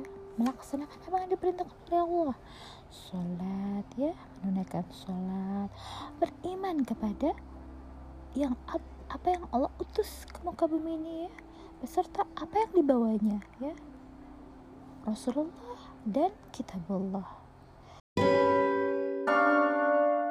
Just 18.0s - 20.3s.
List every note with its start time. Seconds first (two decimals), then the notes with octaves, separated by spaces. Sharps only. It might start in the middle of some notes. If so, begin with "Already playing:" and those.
18.17 C#4 G4 B4
19.27 D4 F5 C#6